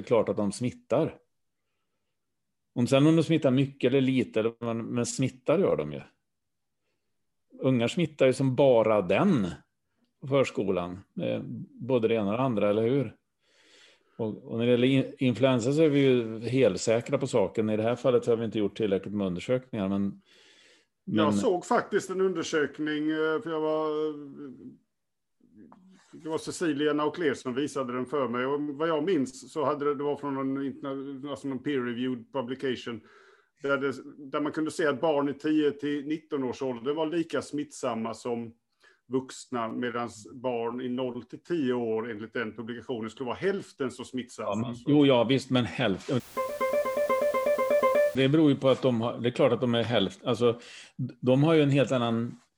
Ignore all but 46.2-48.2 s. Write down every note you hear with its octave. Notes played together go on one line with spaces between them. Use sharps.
C5
D5
C5
D5
C5
D5
C5
D5
C5
D5
C5
D5
C5
D5